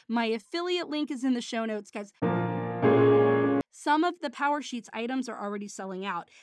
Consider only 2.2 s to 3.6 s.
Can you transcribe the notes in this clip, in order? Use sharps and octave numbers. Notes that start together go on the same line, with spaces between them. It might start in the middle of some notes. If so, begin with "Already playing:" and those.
A#2 F3 A#3 F4
A#2 G#3 C#4 G#4 C#5
G#3 C#4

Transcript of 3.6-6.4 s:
Some of the Power Sheets items are already selling out.